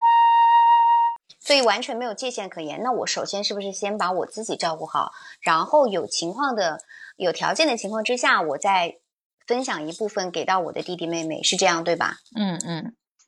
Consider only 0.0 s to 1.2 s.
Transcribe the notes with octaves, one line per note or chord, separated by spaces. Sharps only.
A#5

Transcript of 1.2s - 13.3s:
所以完全没有界限可言。那我首先是不是先把我自己照顾好，然后有情况的、有条件的情况之下，我再。分享一部分给到我的弟弟妹妹，是这样对吧？嗯嗯，